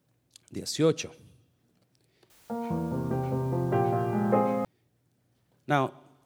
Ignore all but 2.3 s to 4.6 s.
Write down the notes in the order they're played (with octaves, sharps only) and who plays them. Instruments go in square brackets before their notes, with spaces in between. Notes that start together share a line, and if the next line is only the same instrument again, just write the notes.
[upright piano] A#3
E2
C3
C3 G4
C3
F3
A#2 G4
A#2
G#3
C4 G#4